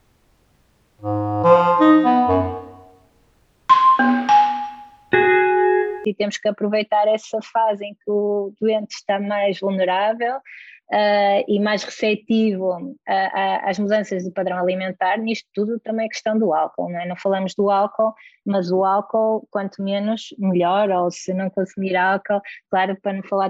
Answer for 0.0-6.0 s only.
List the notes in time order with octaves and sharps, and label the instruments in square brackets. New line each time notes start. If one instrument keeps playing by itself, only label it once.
[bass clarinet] G#2
F3
D#4
B3
F#2
[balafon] C6
B3
G#5
[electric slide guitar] F#4 G#4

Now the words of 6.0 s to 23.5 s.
E temos que aproveitar essa fase em que o doente está mais vulnerável uh, e mais receptivo às mudanças do padrão alimentar, nisto tudo também é questão do álcool, não é? Não falamos do álcool, mas o álcool, quanto menos, melhor, ou se não consumir álcool, claro, para não falar